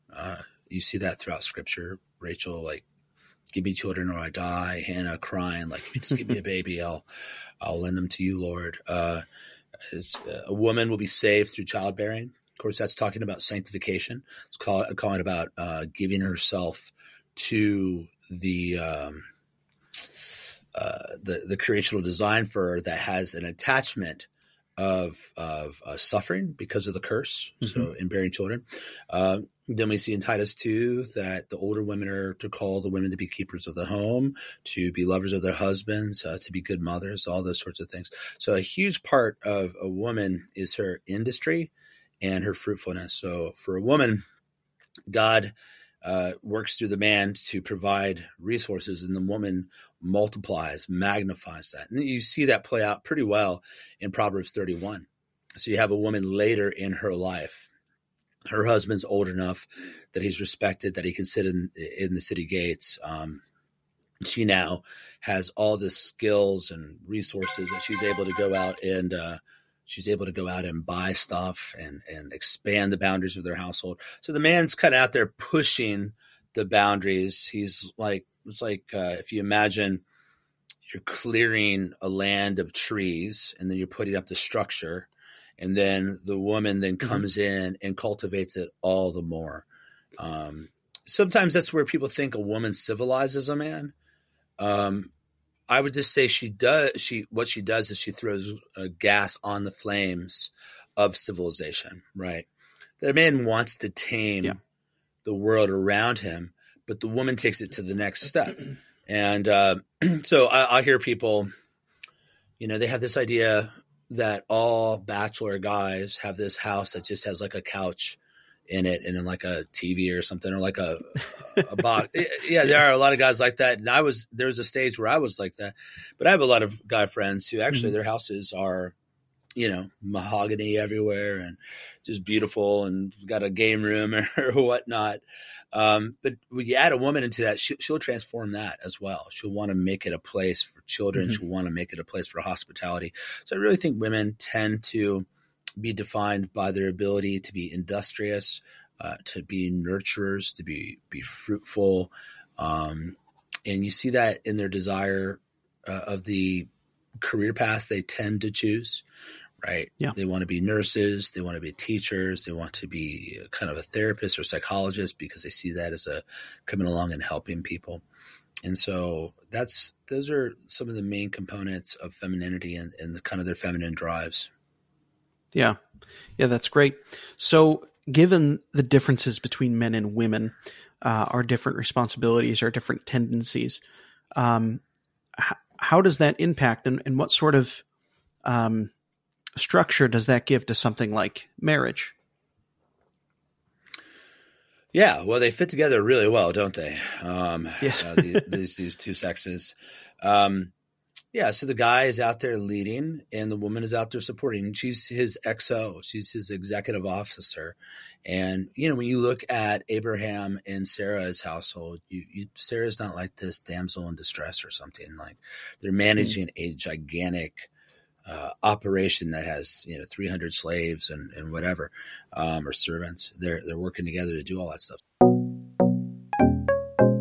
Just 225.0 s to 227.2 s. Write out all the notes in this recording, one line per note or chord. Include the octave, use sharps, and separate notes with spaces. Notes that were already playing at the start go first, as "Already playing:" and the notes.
B2 F#3 B3
B2 F#3 B3
G#5
E2 B2 G#3 C#4 G5
C#5
B2 G#3 C#4 C5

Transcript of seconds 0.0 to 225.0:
Uh, you see that throughout Scripture. Rachel, like, give me children or I die. Hannah crying, like, just give me a baby, I'll I'll lend them to you, Lord. Uh, uh, a woman will be saved through childbearing. Of course, that's talking about sanctification. It's call, calling about uh, giving herself to the um, uh, the the creational design for her that has an attachment of of uh, suffering because of the curse. So in bearing children, uh, then we see in Titus two that the older women are to call the women to be keepers of the home, to be lovers of their husbands, uh, to be good mothers, all those sorts of things. So a huge part of a woman is her industry and her fruitfulness. So for a woman, God uh, works through the man to provide resources, and the woman multiplies, magnifies that. And you see that play out pretty well in Proverbs 31. So you have a woman later in her life. Her husband's old enough that he's respected, that he can sit in in the city gates. Um, she now has all the skills and resources that she's able to go out and uh, she's able to go out and buy stuff and and expand the boundaries of their household. So the man's kind of out there pushing the boundaries. He's like it's like uh, if you imagine you're clearing a land of trees and then you're putting up the structure and then the woman then Mhm. comes in and cultivates it all the more. Um, sometimes that's where people think a woman civilizes a man. Um, I would just say she does. She what she does is she throws uh, gas on the flames of civilization. Right, the man wants to tame Yeah. the world around him, but the woman takes it to the next step. And uh, so I, I hear people, you know, they have this idea that all bachelor guys have this house that just has like a couch in it and then like a TV or something or like a, a box. Yeah, there are a lot of guys like that. And I was, there was a stage where I was like that. But I have a lot of guy friends who actually Mhm. their houses are, you know, mahogany everywhere and just beautiful and got a game room or whatnot. Um, but when you add a woman into that, she, she'll transform that as well. She'll want to make it a place for children. Mhm. She'll want to make it a place for hospitality. So I really think women tend to be defined by their ability to be industrious, uh, to be nurturers, to be be fruitful, um, and you see that in their desire uh, of the career path they tend to choose. Right? Yeah. They want to be nurses. They want to be teachers. They want to be kind of a therapist or psychologist because they see that as a coming along and helping people. And so that's those are some of the main components of femininity and, and the kind of their feminine drives. Yeah. Yeah, that's great. So, given the differences between men and women, uh, our different responsibilities, our different tendencies, um, h- how does that impact and, and what sort of um, structure does that give to something like marriage? Yeah, well, they fit together really well, don't they? Um, Yes. uh, the, these these two sexes. Um, yeah, so the guy is out there leading, and the woman is out there supporting. She's his XO. She's his executive officer. And you know, when you look at Abraham and Sarah's household, you, you Sarah's not like this damsel in distress or something. Like they're managing a gigantic uh, operation that has you know 300 slaves and, and whatever um, or servants. They're they're working together to do all that stuff.